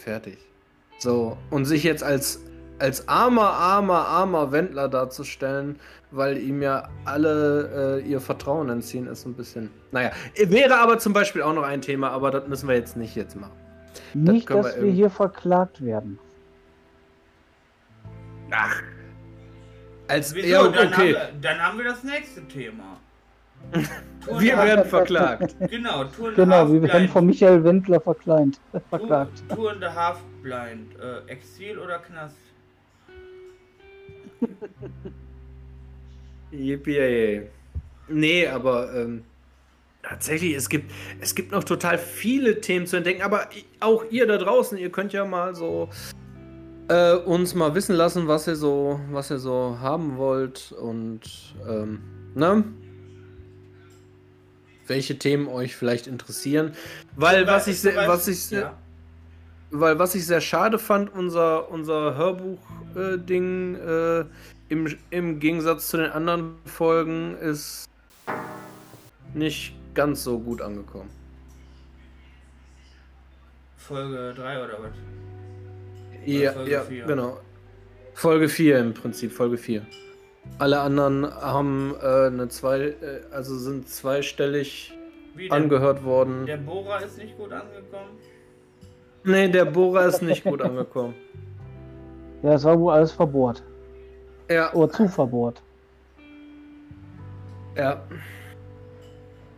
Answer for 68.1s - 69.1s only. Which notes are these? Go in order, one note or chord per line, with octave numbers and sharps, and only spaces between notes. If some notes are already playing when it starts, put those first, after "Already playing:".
G2 B2 D#3 G#3 B3 C4